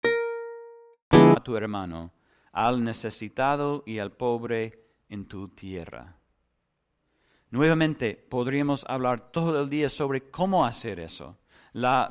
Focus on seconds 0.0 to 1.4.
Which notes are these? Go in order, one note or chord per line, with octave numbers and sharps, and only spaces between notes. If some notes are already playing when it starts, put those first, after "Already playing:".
A#4
D3 F3 G#3 B3 D4 E4